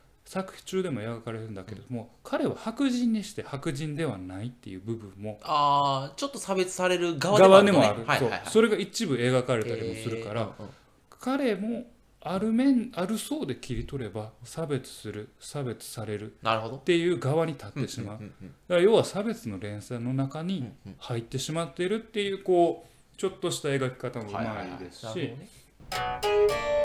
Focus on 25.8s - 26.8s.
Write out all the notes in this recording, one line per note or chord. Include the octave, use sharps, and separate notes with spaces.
B2 D3 F#3
G#3 E4 G#4 A#4
A3 A#3 D4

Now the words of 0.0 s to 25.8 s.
作中でも描かれるんだけれども、彼は白人にして白人ではないっていう部分もああちょっと差別される側でもあるのね。もある、はいはいはい。それが一部描かれたりもするから、彼もある面ある層で切り取れば差別する差別されるなるほど。っていう側に立ってしまう,、だから要は差別の連鎖の中に入ってしまっているっていうこうちょっとした描き方もうまいですし。